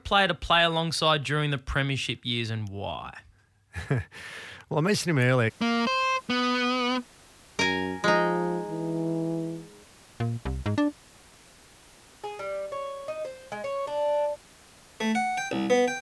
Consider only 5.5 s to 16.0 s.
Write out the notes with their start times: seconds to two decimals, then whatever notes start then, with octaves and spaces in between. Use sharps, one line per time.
5.61 A#3
5.87 C5
6.30 B3
7.59 F#2 A#4 G#5
8.04 F3 G#3 D#4
8.69 E3
10.20 A#2
10.45 C2
10.66 G#2
10.78 D4
12.24 G#4
12.39 G3
12.72 C#5
13.08 D#4
13.25 C5
13.52 G#3
13.64 C#5
13.87 D4
15.00 A3
15.15 F#5
15.38 G5
15.52 C2
15.70 B3
15.88 G5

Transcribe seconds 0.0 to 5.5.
player to play alongside during the premiership years and why? well, I mentioned him earlier.